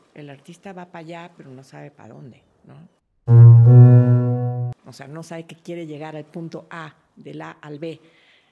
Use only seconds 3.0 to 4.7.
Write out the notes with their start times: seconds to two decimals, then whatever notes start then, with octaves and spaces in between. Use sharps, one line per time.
3.28 A#2
3.65 B2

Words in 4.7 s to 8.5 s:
O sea, no sabe que quiere llegar al punto A, del A al B,